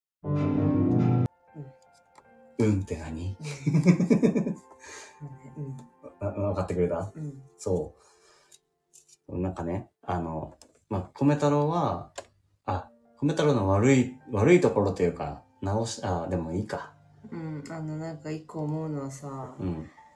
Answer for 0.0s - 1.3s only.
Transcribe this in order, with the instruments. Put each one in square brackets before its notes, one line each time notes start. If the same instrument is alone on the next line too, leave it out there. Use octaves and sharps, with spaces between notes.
[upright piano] G2 [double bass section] D3
[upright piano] G#1
[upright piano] D3 [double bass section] D#3
[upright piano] F3
[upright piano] G#2 [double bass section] B2